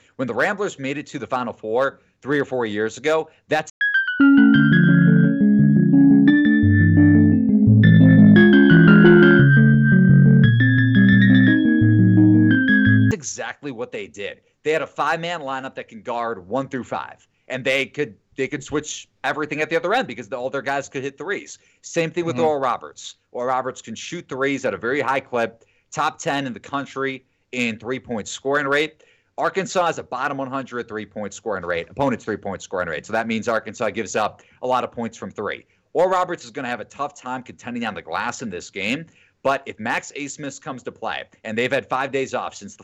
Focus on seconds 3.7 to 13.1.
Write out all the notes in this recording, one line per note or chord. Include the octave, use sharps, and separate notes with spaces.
G#6
G6
F#6
C#4 F6
A3 F#6
D3 G6
F3 G#6
C#4
A3
C#4
G#3
D3
F3
C#4
G#3
D4 A6
A3 A6
G2
E3
D4
A3
C4
G#3
A2
E3 A6
C4
G#3
F4 G#6
C#4 G6
E3 F#6
G#3 F6
F4 F#6
C#4 G6
C#3
A3
C#3
F#3
C#3
A3
A#2 G#6
C4 A6
A#2 A6
G3 G#6
A#2 A6
A#6
C4 A6
D#4 G#6
A#3
A2
F#3
D#4
A#3
C4 G6
G#3 G#6
A2 G#6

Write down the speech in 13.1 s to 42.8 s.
exactly what they did. They had a five man lineup that can guard one through five, and they could they could switch everything at the other end because all their guys could hit threes. Same thing with mm-hmm. Oral Roberts. Oral Roberts can shoot threes at a very high clip, top 10 in the country in three point scoring rate. Arkansas is a bottom 100 three point scoring rate, opponent's three point scoring rate. So that means Arkansas gives up a lot of points from three. Or Roberts is going to have a tough time contending on the glass in this game. But if Max Abmas comes to play, and they've had five days off since the